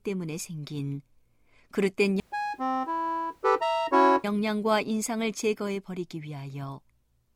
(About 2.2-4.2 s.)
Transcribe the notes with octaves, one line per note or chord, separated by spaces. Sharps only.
G#5
C4
E4
G4 A4 B4
E5 A#5
C#4 E4 F#4 C#5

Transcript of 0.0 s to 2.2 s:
때문에 생긴 그릇된